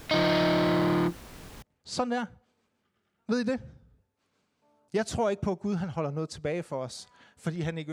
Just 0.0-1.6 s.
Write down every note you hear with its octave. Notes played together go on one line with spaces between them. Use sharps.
F3 D#4